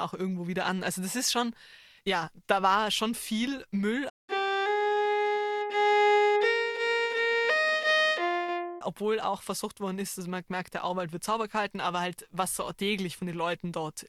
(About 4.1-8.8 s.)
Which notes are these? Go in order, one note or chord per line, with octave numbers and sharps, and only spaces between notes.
G4
G#4
G#4
A#4
A#4
A#4
D#5
D#5
F4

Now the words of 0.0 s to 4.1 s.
auch irgendwo wieder an. Also das ist schon, ja, da war schon viel Müll,